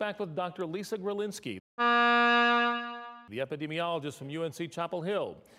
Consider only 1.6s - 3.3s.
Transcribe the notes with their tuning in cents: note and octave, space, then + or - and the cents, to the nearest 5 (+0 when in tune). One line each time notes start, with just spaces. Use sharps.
A#3 +40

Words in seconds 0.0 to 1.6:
back with Dr. Lisa Gralinski,